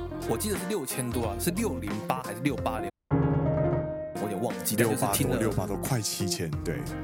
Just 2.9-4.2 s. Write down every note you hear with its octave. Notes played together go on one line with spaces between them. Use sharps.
F1 D#2 C#3 C#4
C#4
C#4
D#4
D#4
F4
D#4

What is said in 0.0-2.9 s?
我记得是六千多啊，是六零八还是六八零？